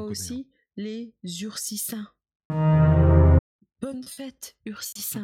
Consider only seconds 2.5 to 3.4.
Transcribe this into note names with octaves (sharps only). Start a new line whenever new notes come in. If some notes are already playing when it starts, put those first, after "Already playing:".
Already playing: D#3
E2 C3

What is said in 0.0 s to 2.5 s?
aussi les Ursissins.